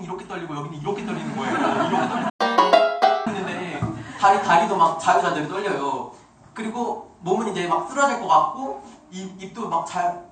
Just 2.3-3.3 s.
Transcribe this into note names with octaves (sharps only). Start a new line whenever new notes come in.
G3 A#3 G4
F#3 G#4 C#5 B5
G#4 E5 F5
G4 G#4 E5 F#5 G5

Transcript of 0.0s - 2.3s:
이렇게 떨리고 여기는 이렇게 떨리는 거예요. 이렇게 떨리고